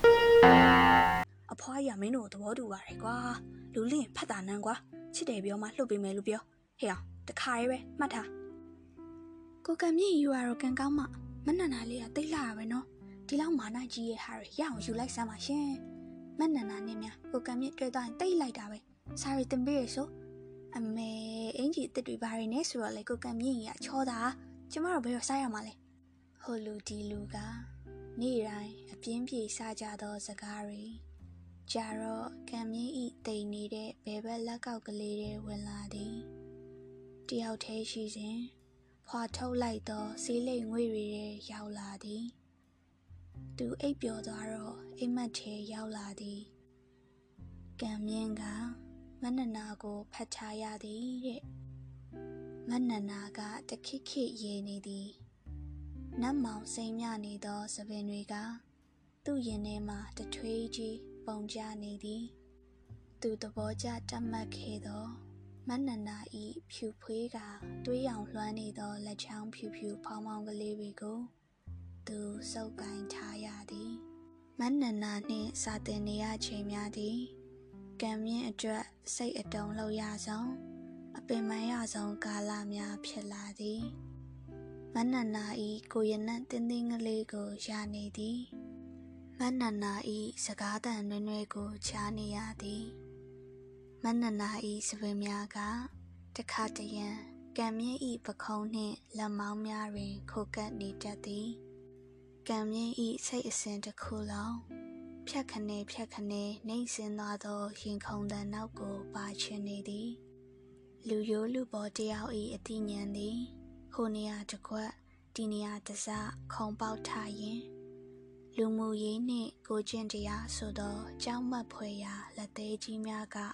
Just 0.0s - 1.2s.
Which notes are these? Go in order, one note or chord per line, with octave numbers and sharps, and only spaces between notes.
A#4
F2 F#5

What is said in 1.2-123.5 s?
အဖွားကြီးကမင်းတို့သဘောတူပါတယ်ကွာလူလင့်ဖတ်တာနန်းကွာချစ်တယ်ပြောမှလှုပ်ပေးမယ်လို့ပြောဟေ့အောင်တခါရဲပဲမှတ်ထားကိုကံမြင့်ယူရတော့ကံကောင်းမှမနနာလေးကတိတ်လာတာပဲနော်ဒီလောက်မာနကြီးရဲ့ဟာရရအောင်ယူလိုက်စမ်းပါရှင်မနနာနဲ့များကိုကံမြင့်တွေ့တော့ရင်တိတ်လိုက်တာပဲစာရီတင်ပေးရဆိုအမေအင်ကြီးတစ်တွေပါရနေဆိုတော့လေကိုကံမြင့်ကြီးကချောတာကျမတို့ဘယ်တော့စားရမှာလဲဟိုလူဒီလူကနေ့တိုင်းအပြင်းပြေစားကြသောစကားတွေကြာတော့ကံမြင့်ဤတိမ်နေတဲ့ဘဲဘက်လက်ကောက်ကလေးတွေဝင်လာသည်တယောက်သေးရှိစဉ်ဖွာထုတ်လိုက်သောစီးလိမ်ငွေတွေရောက်လာသည်သူအိပ်ပျော်သွားတော့အိမ်မက်ထဲရောက်လာသည်ကံမြင့်ကမနနာကိုဖတ်ထားရသည်တဲ့မနနာကတခိခိရေနေသည်နတ်မောင်စိမ်မြနေသောသပင်တွေကသူ့ရင်ထဲမှာတထွေးကြီးပုံကြနေသည်သူသဘောကျတတ်မှတ်ခဲ့သောမနနာဤဖြူဖွေးကတွေးရောင်လွှမ်းနေသောလက်ချောင်းဖြူဖြူဖောင်းဖောင်းကလေးတွေကိုသူစုပ်ကိုင်ထားရသည်မနနာနှင့်စာတင်နေရချိန်များသည်ကံမြင့်အတွက်စိတ်အတုံလောက်ရဆုံးအပင်မရဆုံးကာလများဖြစ်လာသည်မနနာဤကိုရနံ့တင်းတင်းကလေးကိုရနေသည်မနနာဤစကားတန်နွဲ့နွဲ့ကိုချားနေရသည်မနနာဤစပင်များကတခါတရံကံမြင့်ဤပခုံးနှင့်လက်မောင်းများတွင် ခိုကပ်နေတတ်သည်ကံမြင့်ဤစိတ်အစဉ်တစ်ခုလုံးဖြတ်ခနဲဖြတ်ခနဲနှိမ့်စင်သွားသောရင်ခုန်တန်နောက်ကိုပါချင်နေသည်လူရိုးလူပေါ်တယောက်ဤအတိညာဉ်သည်ဟိုနေရာတစ်ခွက်ဒီနေရာတစခုံပေါက်ထရင်လူမှုရေးနှင့်ကိုကျင့်တရားဆိုသောကြောင်းမတ်ဖွယ်ရာလက်သေးကြီးများက